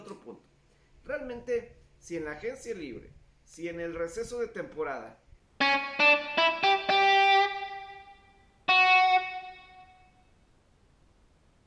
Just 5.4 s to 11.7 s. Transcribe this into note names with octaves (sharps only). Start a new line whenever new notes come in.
C#4
D4
E4
G4
G4
F#4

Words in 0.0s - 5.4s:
otro punto. Realmente, si en la agencia libre, si en el receso de temporada,